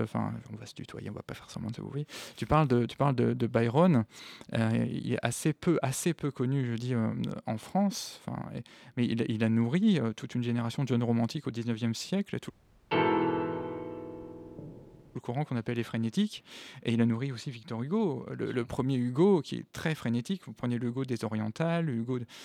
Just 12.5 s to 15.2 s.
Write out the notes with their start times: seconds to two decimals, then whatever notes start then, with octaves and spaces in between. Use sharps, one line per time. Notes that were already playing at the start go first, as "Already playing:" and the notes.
12.91 G#2 B2 E3 A4 A#4